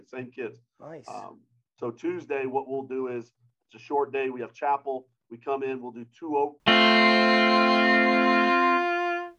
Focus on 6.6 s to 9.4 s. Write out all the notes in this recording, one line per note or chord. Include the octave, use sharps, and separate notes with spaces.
A3 C4 F4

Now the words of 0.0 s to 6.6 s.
same kids. Nice. Um, so Tuesday, what we'll do is it's a short day. We have chapel. We come in. We'll do two.